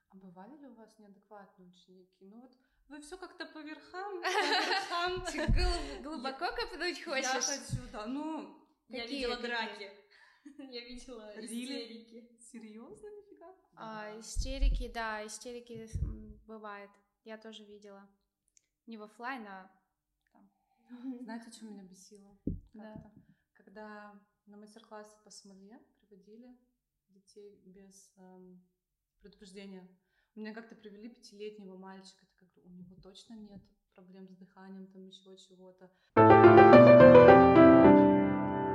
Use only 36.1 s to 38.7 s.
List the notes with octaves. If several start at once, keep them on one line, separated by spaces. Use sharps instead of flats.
A2 A4
G4
A2 F4
G4
B2 D5
D5
E2 C5
B4
F2 G4
C3 E4
G3 D4